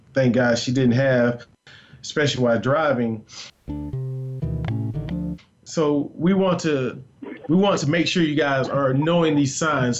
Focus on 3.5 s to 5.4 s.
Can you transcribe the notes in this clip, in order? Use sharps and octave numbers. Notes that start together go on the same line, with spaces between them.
D2 D4
C3
D2 B2 D#3 E3
A2 C3 A3 C#4
A1 D3 D#3
D2 F3 D4